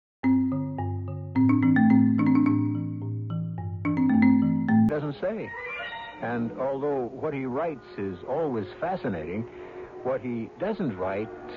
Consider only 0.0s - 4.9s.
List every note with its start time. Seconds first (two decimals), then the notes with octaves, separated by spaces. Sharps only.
0.23 G2 C4
0.52 D3
0.79 G2
1.08 D3
1.35 A2 C4
1.49 D4
1.63 E3 C4
1.76 A3
1.90 A2 C4
2.18 E3 D4
2.27 C4
2.35 D4
2.46 A2 D4
2.75 E3
3.02 A2
3.30 E3
3.58 G2
3.85 E3 D4
3.97 C4
4.10 G2 A3
4.22 C4
4.42 E3
4.68 A2 A3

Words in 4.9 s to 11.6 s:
doesn't say. And although what he writes is always fascinating, what he doesn't write